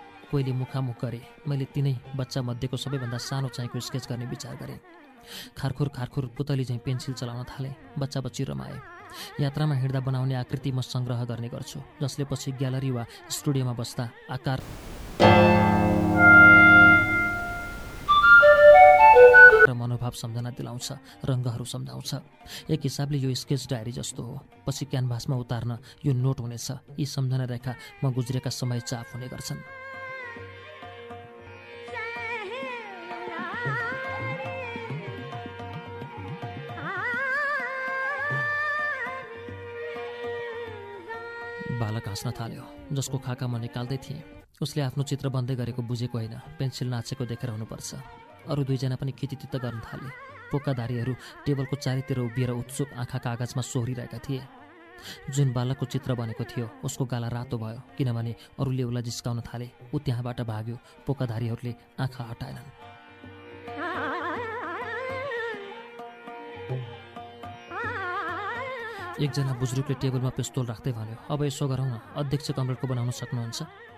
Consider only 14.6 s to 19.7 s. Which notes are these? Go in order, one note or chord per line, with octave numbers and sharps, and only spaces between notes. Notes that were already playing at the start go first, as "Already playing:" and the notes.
F2 G#2 A5
F5
D6
F6
D5
D5
F#5
A5
B4
F#6
A4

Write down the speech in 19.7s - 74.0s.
र मनोभाव सम्झना दिलाउँछ रङ्गहरू सम्झाउँछ। एक हिसाबले यो स्केच डायरी जस्तो हो। पछि क्यानभासमा उतार्न यो नोट हुनेछ। यी सम्झना रेखा म गुज्रेका समय चाप हुने गर्छन्। बालक हाँस्न थाल्यो जसको खाका म निकाल्दै थिएँ। उसले आफ्नो चित्र बन्दै गरेको बुझेको होइन पेन्सिल नाचेको देखेर हुनुपर्छ। अरू दुईजना पनि खिचितित्त गर्न थाले। पोकाधारीहरू टेबलको चारैतिर उभिएर उत्सुक आँखा कागजमा सोहोरिरहेका थिए। जुन बालकको चित्र बनेको थियो उसको गाला रातो भयो किनभने अरूले उसलाई जिस्काउन थाले। ऊ त्यहाँबाट भाग्यो पोकाधारीहरूले आँखा हटाएनन्। एकजना बुजुर्गले टेबलमा पिस्तोल राख्दै भन्यो अब यसो गरौँ न अध्यक्ष कमरेडको बनाउन सक्नुहुन्छ।